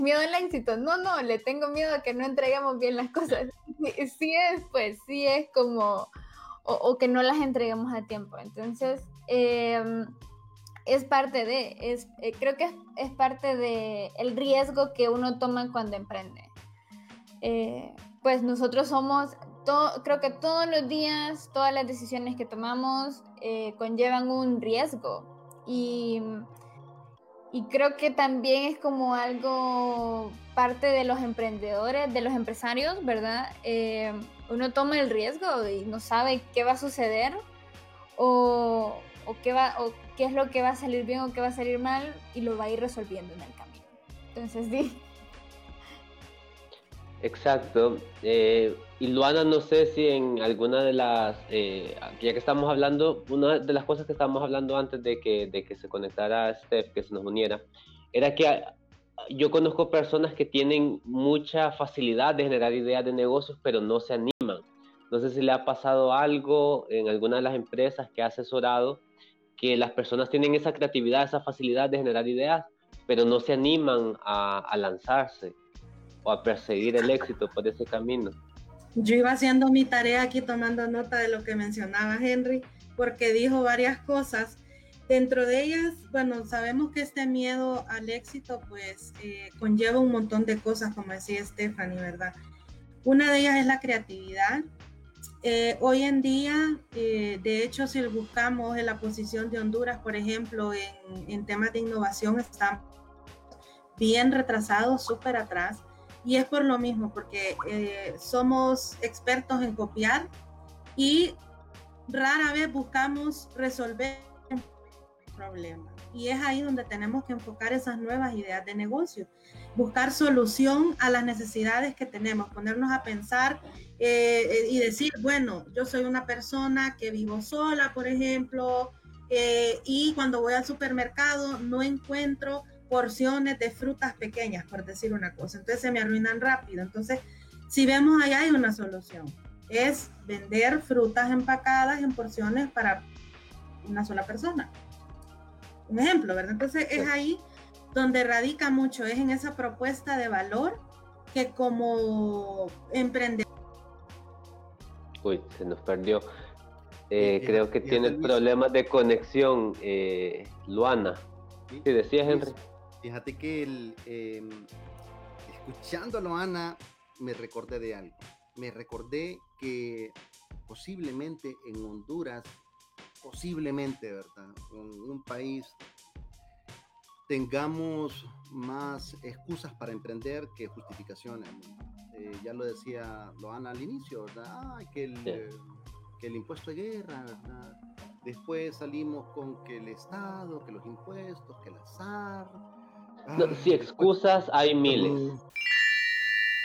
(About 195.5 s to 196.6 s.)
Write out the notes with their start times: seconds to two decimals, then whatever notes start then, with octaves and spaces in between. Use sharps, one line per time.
195.56 D7
195.61 F7
195.66 B6
195.71 A6
195.76 A#6